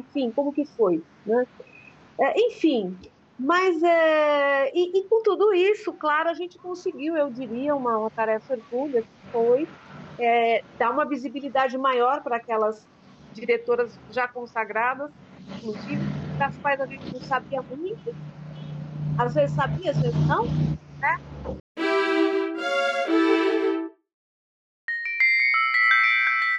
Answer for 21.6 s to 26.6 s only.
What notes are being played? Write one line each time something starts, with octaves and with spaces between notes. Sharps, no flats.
E4 G4
C#5 F5
E4 G4 A4
A#6
D7
C7
C#7
E6
B6
G6
D7
G6
B6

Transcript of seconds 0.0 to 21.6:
Enfim, como que foi? Né? É, enfim, mas é, e, e, com tudo isso, claro, a gente conseguiu, eu diria, uma, uma tarefa hercúlea, que foi é, dar uma visibilidade maior para aquelas diretoras já consagradas, inclusive, das quais a gente não sabia muito, às vezes sabia, às vezes não, né?